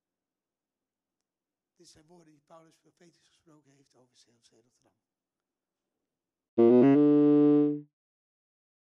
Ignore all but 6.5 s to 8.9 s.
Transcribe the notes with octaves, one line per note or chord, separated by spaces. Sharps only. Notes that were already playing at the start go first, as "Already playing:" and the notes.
A#2
B2
C#3
D3